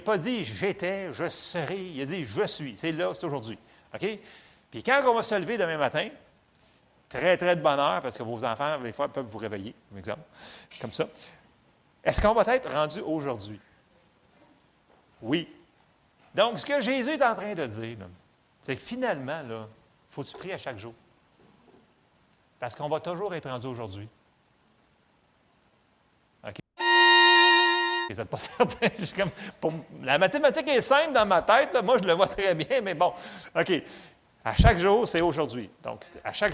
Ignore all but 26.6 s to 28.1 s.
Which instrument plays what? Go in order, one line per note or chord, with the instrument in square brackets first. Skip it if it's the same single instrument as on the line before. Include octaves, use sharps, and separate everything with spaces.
[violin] F4 A#5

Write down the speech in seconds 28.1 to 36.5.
vous n'êtes pas certain. la mathématique est simple dans ma tête. moi, je le vois très bien, mais bon. OK. À chaque jour, c'est aujourd'hui. Donc, à chaque